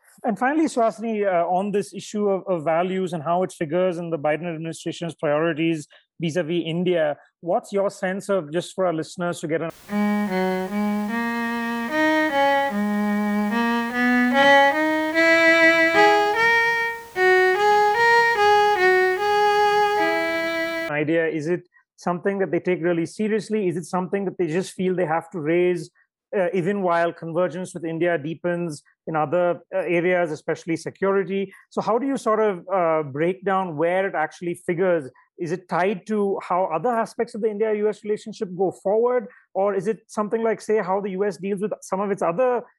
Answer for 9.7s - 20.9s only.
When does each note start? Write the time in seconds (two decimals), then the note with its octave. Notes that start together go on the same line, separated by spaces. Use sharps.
9.89 G#3
10.30 F#3
10.69 G#3
11.10 A#3
11.91 D#4
12.32 C#4
12.72 G#3
13.52 A#3
13.93 B3
14.34 C#4
14.74 D#4
15.15 E4
15.95 G#4
16.36 A#4
17.16 F#4
17.57 G#4
17.97 A#4
18.38 G#4
18.78 F#4
19.19 G#4
19.99 E4